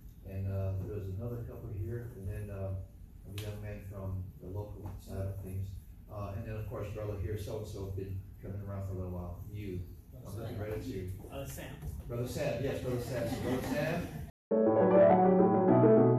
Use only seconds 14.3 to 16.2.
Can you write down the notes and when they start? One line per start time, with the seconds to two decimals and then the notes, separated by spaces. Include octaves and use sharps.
14.51 A3 C#5
14.66 A2
14.76 C#5
14.80 F#3 B4
14.91 D5
14.95 A2 E5
15.09 F#3 F#5
15.24 F#3 G4
15.39 A2
15.54 F#3
15.68 B2 E4
15.83 A3 E4
15.97 B2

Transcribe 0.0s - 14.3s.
And, uh, there was another couple here, and then, uh, a young man from the local side of things. Uh, and then, of course, brother here, so-and-so, been coming around for a little while, you. I'm looking right at you. Uh, Sam. Brother Sam, yes, Brother Sam, so Brother Sam,